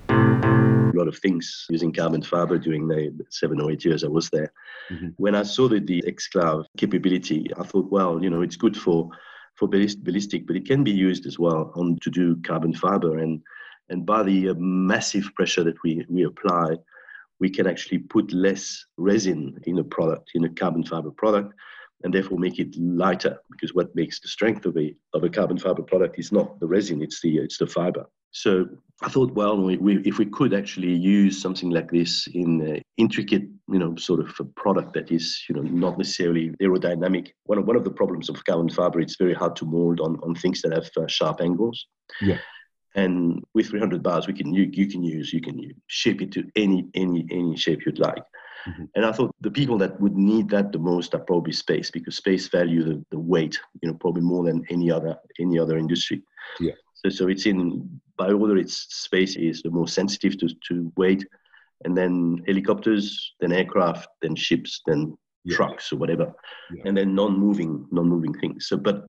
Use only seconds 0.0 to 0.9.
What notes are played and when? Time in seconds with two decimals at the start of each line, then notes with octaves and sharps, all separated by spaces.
0.09 A2 C3
0.43 A2 C3